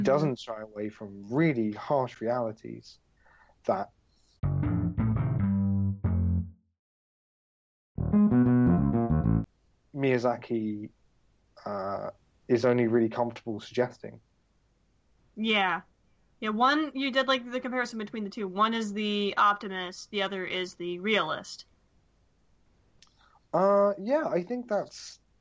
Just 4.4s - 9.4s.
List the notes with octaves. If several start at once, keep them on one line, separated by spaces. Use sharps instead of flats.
F#1
A1 F2 A2 D4
A#1 A2 A3
D1 C3 D#3
G2 G3
F2 A3
D#1
G#3
B2
B2
F2
C#2
A#2
D#2
A1